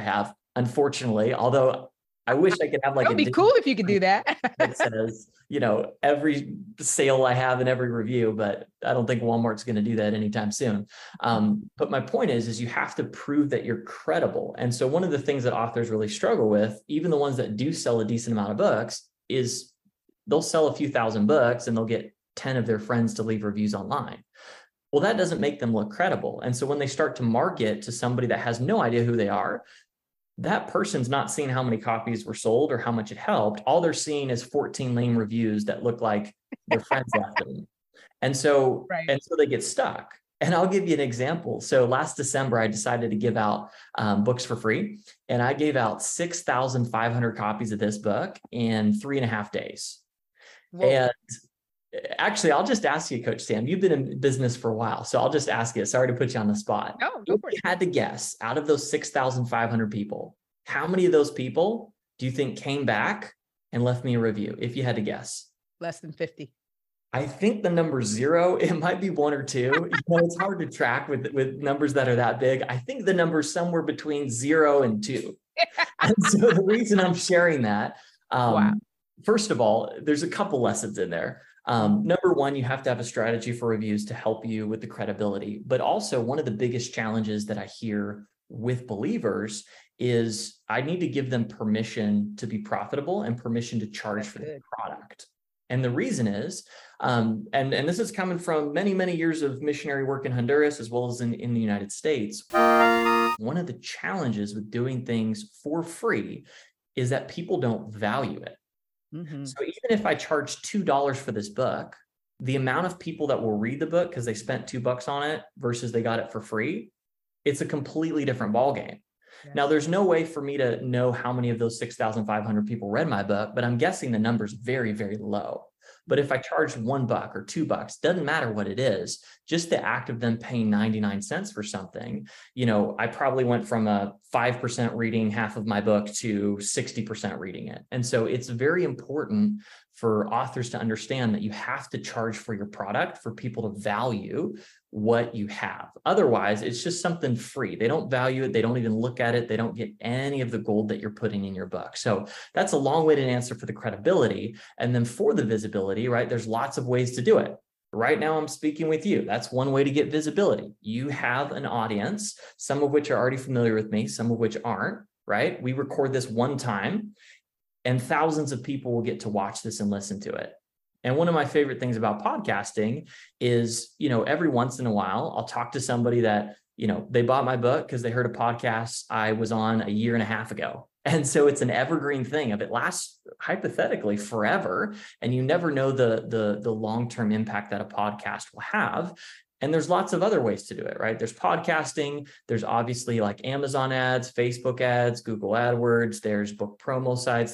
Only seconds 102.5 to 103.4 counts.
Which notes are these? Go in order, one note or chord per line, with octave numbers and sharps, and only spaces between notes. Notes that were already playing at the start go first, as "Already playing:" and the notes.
A#3 F4 D#5 G5
F5 A#5
A#5 D#6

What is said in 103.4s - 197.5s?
One of the challenges with doing things for free is that people don't value it. Mm-hmm. So even if I charge $2 for this book, the amount of people that will read the book because they spent two bucks on it versus they got it for free, it's a completely different ballgame. Yeah. Now, there's no way for me to know how many of those 6,500 people read my book, but I'm guessing the number's very, very low. But if I charge one buck or two bucks, doesn't matter what it is, just the act of them paying 99 cents for something, you know, I probably went from a 5% reading half of my book to 60% reading it. And so it's very important for authors to understand that you have to charge for your product for people to value what you have. Otherwise, it's just something free. They don't value it. They don't even look at it. They don't get any of the gold that you're putting in your book. So that's a long way to answer for the credibility. And then for the visibility, right? There's lots of ways to do it. Right now, I'm speaking with you. That's one way to get visibility. You have an audience, some of which are already familiar with me, some of which aren't, right? We record this one time and thousands of people will get to watch this and listen to it. And one of my favorite things about podcasting is, you know, every once in a while, I'll talk to somebody that, you know, they bought my book because they heard a podcast I was on a year and a half ago. And so it's an evergreen thing of it lasts hypothetically forever. And you never know the, the, the long-term impact that a podcast will have. And there's lots of other ways to do it, right? There's podcasting, there's obviously like Amazon ads, Facebook ads, Google AdWords, there's book promo sites,